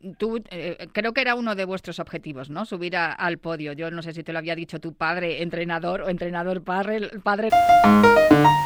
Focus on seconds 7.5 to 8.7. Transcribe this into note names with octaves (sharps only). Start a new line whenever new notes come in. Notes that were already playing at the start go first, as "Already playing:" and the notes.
F5
F5
G#2
A#4
D#5
D3
A#5